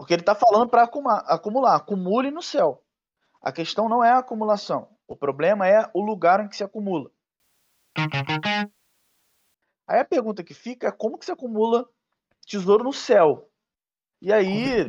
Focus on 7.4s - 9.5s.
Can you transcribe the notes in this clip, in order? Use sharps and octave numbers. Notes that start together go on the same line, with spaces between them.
D#3
C#3
D#3
G#3